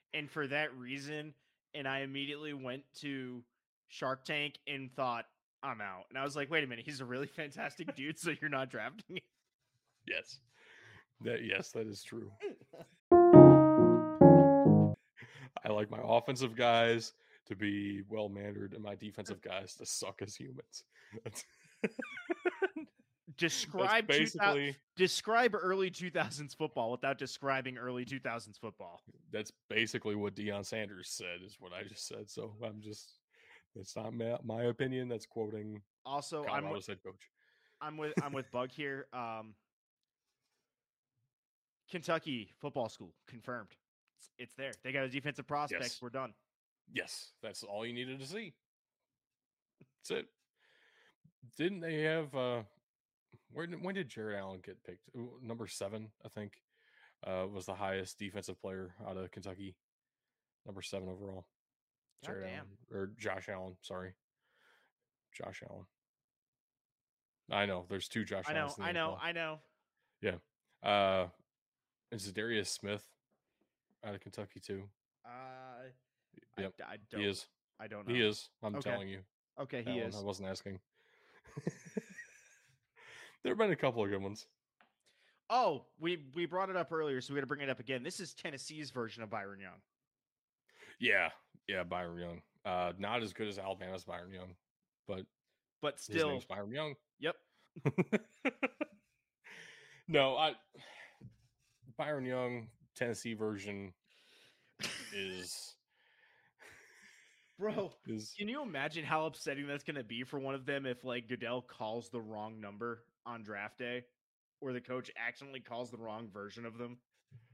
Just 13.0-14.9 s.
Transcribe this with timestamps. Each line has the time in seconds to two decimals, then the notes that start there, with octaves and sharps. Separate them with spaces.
13.12 F4
13.33 F2 C#3 F3 D#4
13.77 A#2 F3
14.21 F2 D#3 C#4
14.65 G#2 D#3